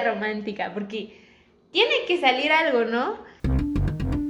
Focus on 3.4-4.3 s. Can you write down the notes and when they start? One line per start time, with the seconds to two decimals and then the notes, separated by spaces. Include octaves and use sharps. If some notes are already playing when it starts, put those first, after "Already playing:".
3.44 C2
3.59 D4
3.76 F#1
3.88 D#3
4.00 F1
4.12 D4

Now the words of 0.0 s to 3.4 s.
romántica, porque tiene que salir algo, ¿no?